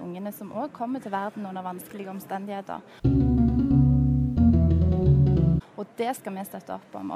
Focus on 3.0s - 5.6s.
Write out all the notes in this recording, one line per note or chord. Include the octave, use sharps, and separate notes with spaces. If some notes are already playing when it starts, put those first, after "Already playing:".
C#2 B2 C#4
B3
A#3
B3
C#4
C#2 C#3 B3
E2 B2 A#3
E3
E3
F#3
F#3
D2 C#3
F#3
E3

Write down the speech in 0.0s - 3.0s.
ungene som òg kommer til verden under vanskelige omstendigheter.